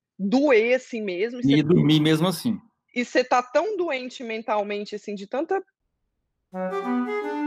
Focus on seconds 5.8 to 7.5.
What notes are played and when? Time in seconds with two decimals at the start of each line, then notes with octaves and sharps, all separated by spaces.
6.52 F#3
6.70 G4
6.83 B3
7.06 G#4
7.23 D4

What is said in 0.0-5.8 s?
doer assim mesmo. E, e dormir mesmo assim. E você tá tão doente mentalmente, assim, de, tanta,